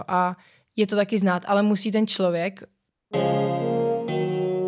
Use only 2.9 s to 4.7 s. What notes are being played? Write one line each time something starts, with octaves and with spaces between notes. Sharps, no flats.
C#3 F3 G#3
A#3
D#3 F#3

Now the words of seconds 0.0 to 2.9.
A je to taky znát, ale musí ten člověk